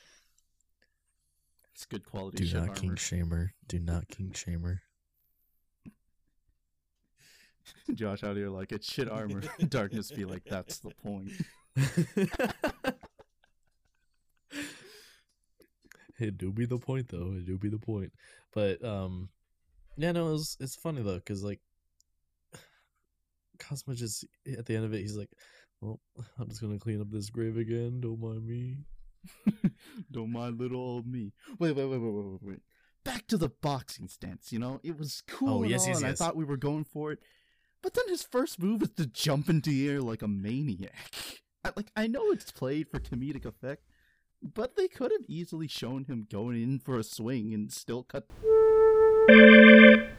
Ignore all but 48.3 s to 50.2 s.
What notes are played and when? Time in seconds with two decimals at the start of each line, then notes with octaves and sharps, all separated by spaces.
48.44 A4
49.28 A3 C5 D5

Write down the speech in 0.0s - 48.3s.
it's good quality Do ship not armor. king shamer. Do not king shamer. Josh out here like it's shit armor. Darkness be like that's the point. it do be the point though. It do be the point. But um, yeah, no, it's it's funny though because like Kazuma just at the end of it, he's like, "Well, I'm just gonna clean up this grave again. Don't mind me." Don't mind little old me. Wait, wait, wait, wait, wait, wait, wait. Back to the boxing stance. You know, it was cool. Oh, and yes, yes, and yes. I thought we were going for it, but then his first move is to jump into the air like a maniac. I, like I know it's played for comedic effect, but they could have easily shown him going in for a swing and still cut